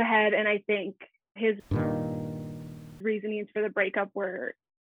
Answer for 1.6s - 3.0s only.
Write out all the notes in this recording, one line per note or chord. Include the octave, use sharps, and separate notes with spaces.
G2 A#2 D#3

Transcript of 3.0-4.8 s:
reasonings for the breakup were